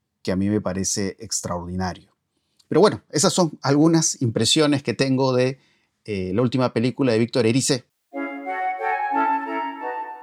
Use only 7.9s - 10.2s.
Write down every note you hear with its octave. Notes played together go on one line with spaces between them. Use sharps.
C#4 E4 G#4 C#5 F5
F#4 A4 C#5 F#5
F#4 A4 C#5 G5
G#5
G#5
C#4 E4 A4 A5
A5
C#4 E4 A4 A#5
D#4 F#4 B4 A5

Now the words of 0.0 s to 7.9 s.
que a mí me parece extraordinario. Pero bueno, esas son algunas impresiones que tengo de eh, la última película de Víctor Erice.